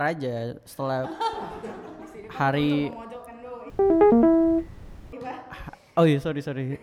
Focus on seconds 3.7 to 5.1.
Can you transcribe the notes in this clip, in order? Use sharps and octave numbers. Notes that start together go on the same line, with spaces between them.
G4
E4
G#4
A#3
E4